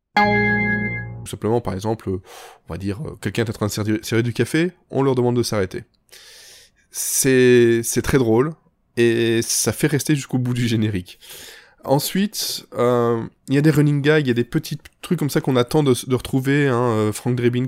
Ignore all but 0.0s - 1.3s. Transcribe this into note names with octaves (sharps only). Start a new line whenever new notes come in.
A#1 F#2 G#3 G#5 G#6 C7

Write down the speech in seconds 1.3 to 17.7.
simplement, par exemple, on va dire, euh, quelqu'un est en train de serrer du café, on leur demande de s'arrêter. C'est très drôle, et ça fait rester jusqu'au bout du générique. Ensuite, euh, il y a des running gags, il y a des petits trucs comme ça qu'on attend de, retrouver. Hein, euh, Frank Drebin